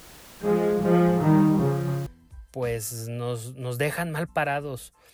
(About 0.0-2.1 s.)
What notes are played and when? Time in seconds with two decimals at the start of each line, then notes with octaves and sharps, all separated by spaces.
0.43 F3 G#3
0.82 F3 G#3
1.21 D#3 G3
1.59 C#3 F3